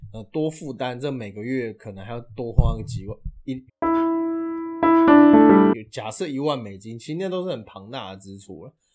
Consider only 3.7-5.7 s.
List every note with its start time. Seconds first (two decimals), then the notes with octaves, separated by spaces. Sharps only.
3.82 E4
4.83 E4
5.08 D4
5.33 A3
5.49 G3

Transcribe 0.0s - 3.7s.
呃，多负担，这每个月可能还要多花个几万一，